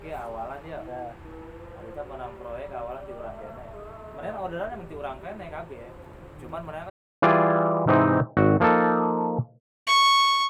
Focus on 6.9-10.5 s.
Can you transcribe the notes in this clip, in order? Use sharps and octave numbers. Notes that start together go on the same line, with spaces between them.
E3 G3 F4 G#4 D5
G#2 C3 E3 C4 D#4
G#1 F#4
F3 A#3 D#4 A4
C#6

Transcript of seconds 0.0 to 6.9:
ya awalan ya. Kita menang proyek awalan di urang kene. Mereka orderan emang di urang kene kabeh. Cuman mereka